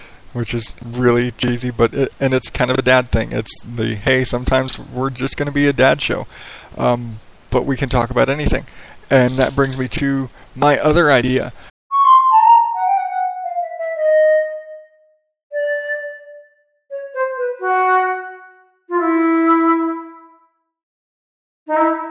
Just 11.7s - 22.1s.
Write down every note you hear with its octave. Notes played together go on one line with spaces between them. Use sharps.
C#6
C6
A5
A#5
F#5
G5
F#5
F#5
F5
E5
E5
D#5
D5
C#5
C5
B4
F#4
F4
E4
D#4
E4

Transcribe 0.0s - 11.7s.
which is really cheesy, but it, and it's kind of a dad thing. It's the hey, sometimes we're just going to be a dad show, um, but we can talk about anything, and that brings me to my other idea.